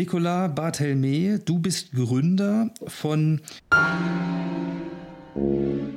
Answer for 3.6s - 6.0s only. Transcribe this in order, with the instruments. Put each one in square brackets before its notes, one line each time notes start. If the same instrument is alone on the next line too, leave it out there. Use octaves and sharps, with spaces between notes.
[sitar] F#2 C3 D#3 [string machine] F3 C#4 E4 [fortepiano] F6
[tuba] C#2 [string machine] A3 C#4 D4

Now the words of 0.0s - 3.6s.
Nicola Barthelme, du bist Gründer von